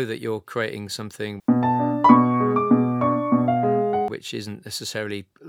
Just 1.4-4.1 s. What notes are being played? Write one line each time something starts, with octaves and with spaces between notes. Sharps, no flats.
B2
A5
D4
B5
B2 C#6
G#3
D6
B2
D4 C#6
B2
F5
G#3
F#5